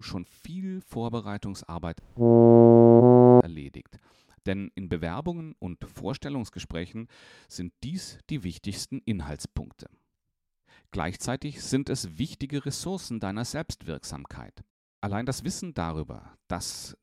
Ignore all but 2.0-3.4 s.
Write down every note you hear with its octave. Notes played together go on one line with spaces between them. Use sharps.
A#2
B2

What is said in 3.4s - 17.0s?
erledigt. Denn in Bewerbungen und Vorstellungsgesprächen sind dies die wichtigsten Inhaltspunkte. Gleichzeitig sind es wichtige Ressourcen deiner Selbstwirksamkeit. Allein das Wissen darüber, dass